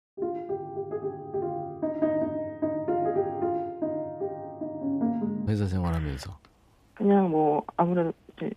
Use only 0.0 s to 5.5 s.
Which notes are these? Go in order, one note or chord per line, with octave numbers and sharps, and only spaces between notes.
G4
F4
G4
G4
G#4
G4
G4
F4
D#4
D#4
D#4
D#4
F4
G#4
G4
F4
D#4
G4
D#4
C#4
A#3
G#3